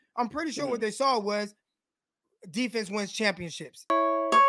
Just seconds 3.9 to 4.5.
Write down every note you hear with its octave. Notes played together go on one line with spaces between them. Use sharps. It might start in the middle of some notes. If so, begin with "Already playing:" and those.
Already playing: E4 C#5
C#5